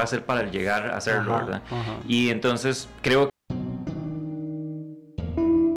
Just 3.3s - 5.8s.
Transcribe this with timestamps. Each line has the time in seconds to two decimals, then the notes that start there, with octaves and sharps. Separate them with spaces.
3.50 B2 F#3 C4
3.87 D#3 D4
5.18 E2 A#3
5.37 D4 E4